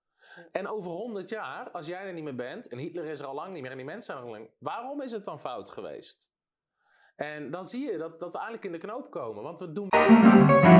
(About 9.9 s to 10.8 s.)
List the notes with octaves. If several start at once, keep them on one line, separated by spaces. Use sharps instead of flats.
G4 A#4 D#5 A#5
A3 A#3
G3 A#3 C4 G4
D2
C#5
G2 F3 G3 D4 E4 F#4